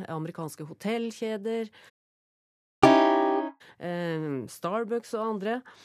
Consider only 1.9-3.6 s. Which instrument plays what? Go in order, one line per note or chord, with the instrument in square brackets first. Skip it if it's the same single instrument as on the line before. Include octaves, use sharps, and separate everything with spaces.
[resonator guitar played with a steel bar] C#4 D#4 E4 [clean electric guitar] G4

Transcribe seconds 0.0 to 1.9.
Amerikanske hotellkjeder,